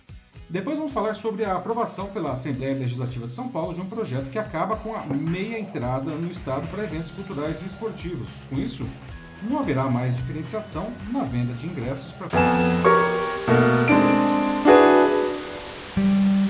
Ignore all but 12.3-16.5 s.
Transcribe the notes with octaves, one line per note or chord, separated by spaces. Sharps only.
F2 B3 G#5 E7
G4 A#4 C#5 C#6
B2 A3 A#3
G#3 C4 D4 D7
D4 E4 F#4 G#4 B4
G3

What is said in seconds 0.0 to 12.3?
Depois vamos falar sobre a aprovação pela Assembleia Legislativa de São Paulo de um projeto que acaba com a meia entrada no Estado para eventos culturais e esportivos. Com isso, não haverá mais diferenciação na venda de ingressos para